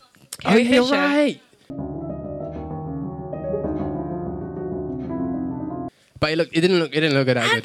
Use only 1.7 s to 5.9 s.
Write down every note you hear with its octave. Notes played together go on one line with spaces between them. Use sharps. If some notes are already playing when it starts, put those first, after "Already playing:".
Already playing: C#3 E3 D5 D#5
D2
E3
E5
D2 D#5
D2 D5
D#2 E5
D#2
D#2
C#3
F#3
F#3
D#2 D#5
C#5
F#3 G#4
D2 D#4
D2 F4
F3 E4
F3
D2 F#4
D2 F#4
F3 F#4
D2
C3
F2
E4
F2 F4
F2 D#4
C3 D4
D#4
C3
F4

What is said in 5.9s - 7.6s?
But it look, it didn't look, it didn't look good. And good.